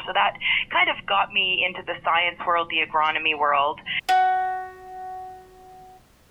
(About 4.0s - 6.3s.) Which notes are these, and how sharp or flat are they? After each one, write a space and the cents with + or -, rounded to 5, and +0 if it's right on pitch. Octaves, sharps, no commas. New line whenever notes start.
F#4 +10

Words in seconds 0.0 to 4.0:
So that kind of got me into the science world, the agronomy world,